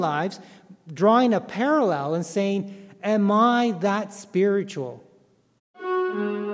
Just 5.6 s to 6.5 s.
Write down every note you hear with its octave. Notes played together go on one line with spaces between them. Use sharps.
F#4
G#3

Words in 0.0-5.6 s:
lives, drawing a parallel and saying, Am I that spiritual?